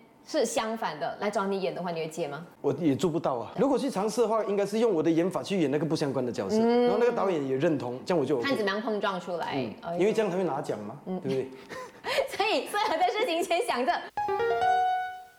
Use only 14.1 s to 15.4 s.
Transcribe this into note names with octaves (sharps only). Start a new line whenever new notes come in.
G#5
G4
A#4
F5
F#5